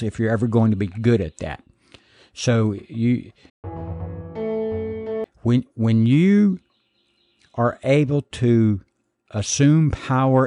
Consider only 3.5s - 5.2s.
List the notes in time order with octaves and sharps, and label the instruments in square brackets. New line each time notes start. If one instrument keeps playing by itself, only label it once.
[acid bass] F#2 [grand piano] E3
[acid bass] E2
F#2
F#2
[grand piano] A3
[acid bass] F#2
[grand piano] A3